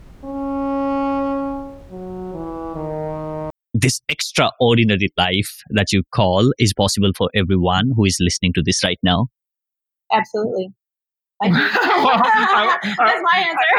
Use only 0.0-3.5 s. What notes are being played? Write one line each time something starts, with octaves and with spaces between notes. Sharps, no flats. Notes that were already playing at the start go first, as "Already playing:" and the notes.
C#4
F#3
E3
D#3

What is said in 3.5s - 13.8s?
this extraordinary life that you call is possible for everyone who is listening to this right now? Absolutely. I. Well, I- I- That's my answer.